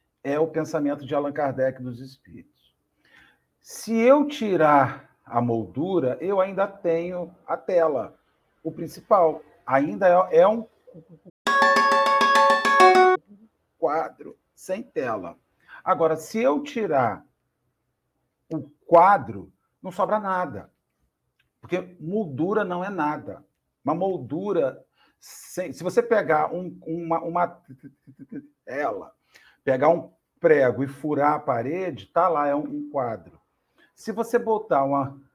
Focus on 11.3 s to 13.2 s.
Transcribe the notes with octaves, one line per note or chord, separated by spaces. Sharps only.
C#5
A5
C#5
A5
C#5
C#5
A5
A5
C#5
F#4
F#4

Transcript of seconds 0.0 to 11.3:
é o pensamento de Allan Kardec dos Espíritos. Se eu tirar a moldura, eu ainda tenho a tela, o principal. Ainda é, é um